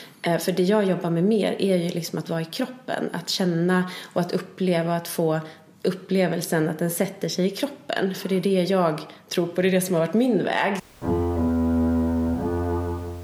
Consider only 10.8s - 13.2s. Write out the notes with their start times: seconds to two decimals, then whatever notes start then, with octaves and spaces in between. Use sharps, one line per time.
11.02 F2
11.36 E2
12.37 F2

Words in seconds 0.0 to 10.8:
Eh, för det jag jobbar med mer är ju liksom att vara i kroppen. Att känna och att uppleva och att få upplevelsen att den sätter sig i kroppen. För det är det jag tror på, det är det som har varit min väg